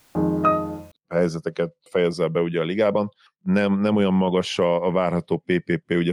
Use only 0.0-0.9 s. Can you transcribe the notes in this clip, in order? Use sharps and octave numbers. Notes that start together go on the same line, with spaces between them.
F2 D#3 G#3
D#5 D#6